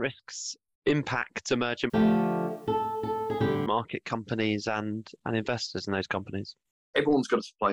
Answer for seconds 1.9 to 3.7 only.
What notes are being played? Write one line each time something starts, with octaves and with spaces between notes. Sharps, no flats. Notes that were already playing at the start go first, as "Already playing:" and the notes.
D3 F3 A3 G4
A4
A4
G#4
D3 G3 G4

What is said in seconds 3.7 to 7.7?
market companies and and investors in those companies? Everyone's got a supply